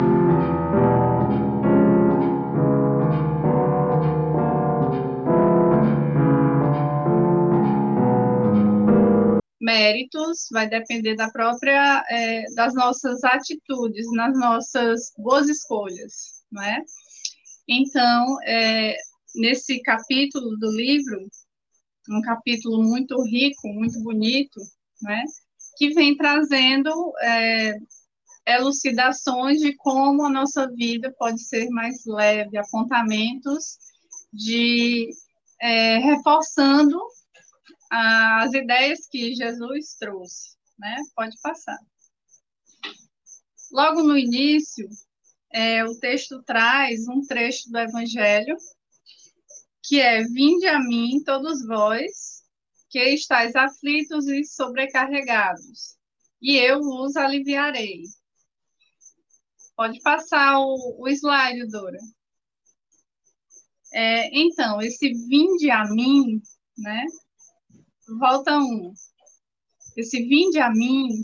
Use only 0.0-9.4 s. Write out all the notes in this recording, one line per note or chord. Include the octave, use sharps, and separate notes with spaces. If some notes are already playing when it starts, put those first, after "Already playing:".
Already playing: D2 C3 F3
E2
B2 G3
C#2
C3 F3 G#3 C#4
C#2
C#3 E3 G#3
D#2
D3 F#3 B3
D#2
D3 F#3 A#3
C3
F3 G#3 B3 E4
D2
C#3 E3
D3
F3 A3
C#2
B2 F#3 B3
G#2
E3 G3 A#3